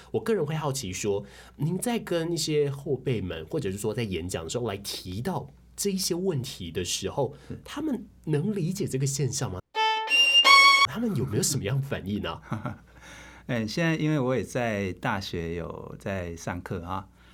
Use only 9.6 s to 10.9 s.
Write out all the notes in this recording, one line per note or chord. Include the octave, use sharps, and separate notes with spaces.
A4
F7
C#6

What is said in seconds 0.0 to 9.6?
我个人会好奇说，您在跟一些后辈们，或者是说在演讲的时候来提到。这一些问题的时候，他们能理解这个现象吗？